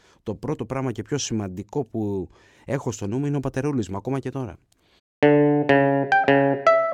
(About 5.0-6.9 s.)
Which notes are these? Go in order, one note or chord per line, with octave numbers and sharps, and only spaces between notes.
D3
C#3
G5
C#3
E5